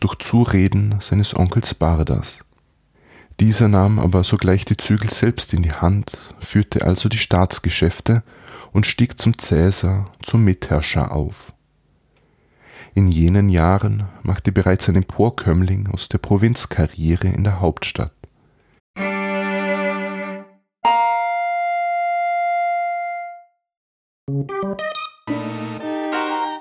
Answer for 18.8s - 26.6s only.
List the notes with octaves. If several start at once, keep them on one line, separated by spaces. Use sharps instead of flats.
G3 D4
F5 A#5
C#3
G4
G3
D#5
D#6
A#2 A3 D4 D#4 B5
D#4 G4 A4
F#4 A#4 C5 G5 A#5